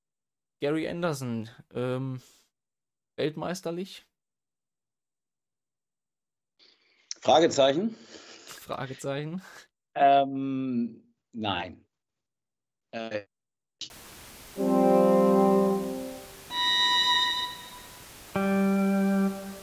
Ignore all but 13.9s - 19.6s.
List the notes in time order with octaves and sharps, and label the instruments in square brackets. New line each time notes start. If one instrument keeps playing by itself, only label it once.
[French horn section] F3 C4 [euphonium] G3
[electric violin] B5 A#6
[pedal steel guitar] G3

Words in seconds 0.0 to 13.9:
Gary Anderson, ähm, weltmeisterlich? Fragezeichen. Fragezeichen. Ähm, Nein. Äh,